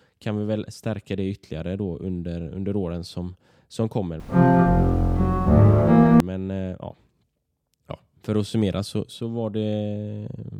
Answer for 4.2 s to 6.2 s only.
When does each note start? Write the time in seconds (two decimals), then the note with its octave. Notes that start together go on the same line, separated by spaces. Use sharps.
4.30 C3 F3
4.65 F1
5.16 F#3
5.46 D2 G#2
5.82 E3 A#3